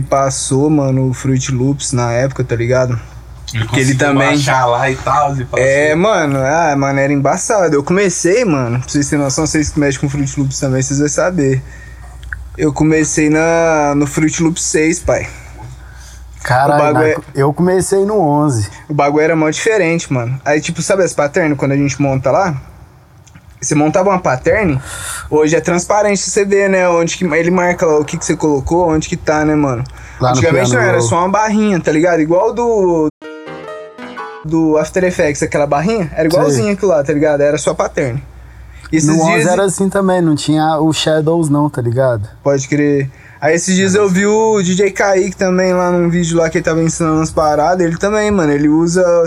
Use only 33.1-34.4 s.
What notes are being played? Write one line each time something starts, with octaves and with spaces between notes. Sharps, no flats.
D#4 A#4
E2 D#3 G4 C5
A4 D#5
C2 B3
A4 G#5 B5 C#6 D6 F#6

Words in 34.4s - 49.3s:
do After Effects, aquela barrinha, era igualzinho aquilo lá, tá ligado? Era só pattern. E esses no 11 dias, era assim também, não tinha o Shadows não, tá ligado? pode crer. Aí esses dias eu vi o DJ Kaique também lá num vídeo lá que ele tava ensinando umas paradas. Ele também, mano, ele usa,